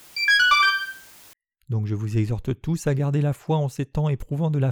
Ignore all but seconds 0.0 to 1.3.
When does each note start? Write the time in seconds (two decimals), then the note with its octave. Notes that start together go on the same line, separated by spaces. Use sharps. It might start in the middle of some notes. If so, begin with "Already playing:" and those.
0.16 D7
0.28 G#6
0.39 F#6
0.51 D6
0.63 G6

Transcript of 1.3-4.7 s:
Donc je vous exhorte tous à garder la foi en ces temps éprouvants de la